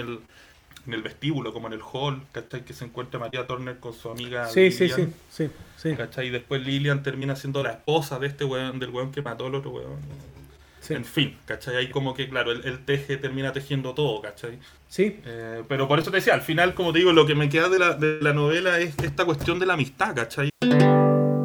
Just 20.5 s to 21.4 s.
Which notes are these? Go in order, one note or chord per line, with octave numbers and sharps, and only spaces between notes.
B3
D3
G3